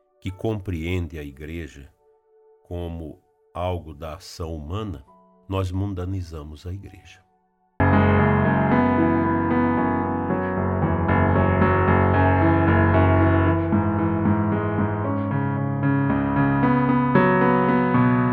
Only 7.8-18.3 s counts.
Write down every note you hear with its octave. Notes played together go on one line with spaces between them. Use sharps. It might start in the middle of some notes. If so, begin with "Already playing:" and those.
Already playing: F#1 F#2 C#3
G#3
F#1
F#2
B3
E3
B3
B3
F#2
B3
F#3
F#1
E2
F#1
F#3
F#3
F#1
F#2
E3
F#1
F#2
E3
E3
G#2
E3
G#2
G#3
G#2
C#4
C#3
C#3
C#3
C#2
C#3
B3
B3
F#3
B3
B3
B2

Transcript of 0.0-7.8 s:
que compreende a igreja como algo da ação humana, nós mundanizamos a igreja.